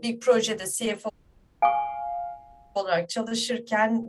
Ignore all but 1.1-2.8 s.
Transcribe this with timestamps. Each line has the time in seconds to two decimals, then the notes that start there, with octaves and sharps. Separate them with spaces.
1.62 F5 G#5 C#6